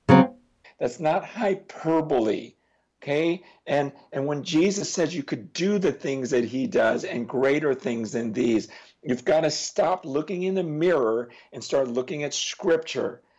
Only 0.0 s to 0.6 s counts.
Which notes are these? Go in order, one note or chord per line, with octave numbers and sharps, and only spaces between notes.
C#3 F#3 C4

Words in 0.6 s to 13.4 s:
That's not hyperbole. Okay? And and when Jesus says you could do the things that he does and greater things than these, you've got to stop looking in the mirror and start looking at scripture.